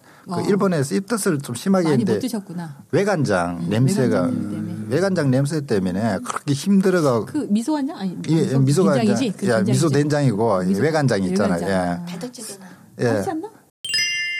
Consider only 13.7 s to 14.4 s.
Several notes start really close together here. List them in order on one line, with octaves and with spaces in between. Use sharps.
G7 F7 A6 C7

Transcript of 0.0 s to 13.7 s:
그 어. 일본에서 입덧을 좀 심하게 많이 못 했는데 드셨구나. 외간장 음, 냄새가 외간장 냄새 때문에 그렇게 힘들어가 그 미소간장 아니 예, 미소간장, 된장이지? 그 야, 된장이지? 미소 된장이고 미소- 외간장 있잖아요. 외간장. 예. 발덕지근한. 예. 그렇지 않나?